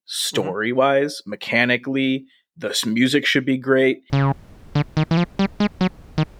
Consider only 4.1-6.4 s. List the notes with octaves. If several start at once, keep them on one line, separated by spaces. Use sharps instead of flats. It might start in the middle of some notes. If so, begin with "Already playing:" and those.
C#3
D3
D#3
E3
F3
G3
G#3
F#3
D#3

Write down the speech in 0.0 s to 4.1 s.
story wise, mechanically. The music should be great.